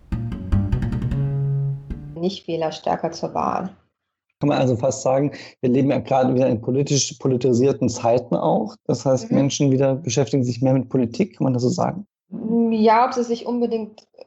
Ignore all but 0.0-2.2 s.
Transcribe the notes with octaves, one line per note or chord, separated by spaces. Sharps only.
A#2
F#2
G2
B2
A#2
A#2
B2
C#3
D3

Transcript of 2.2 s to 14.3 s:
Nichtwähler stärker zur Wahl. Kann man also fast sagen, wir leben ja gerade wieder in politisch politisierten Zeiten auch. Das heißt, mhm. Menschen wieder beschäftigen sich mehr mit Politik, kann man das so sagen? Ja, ob sie sich unbedingt